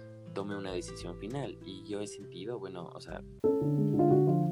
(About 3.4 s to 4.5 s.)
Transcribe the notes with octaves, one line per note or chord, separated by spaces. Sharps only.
C#4 A4
D3
G#3
D3
F4
D3 F#4
F3 F4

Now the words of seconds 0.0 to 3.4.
tome una decisión final. Y yo he sentido, bueno, o sea,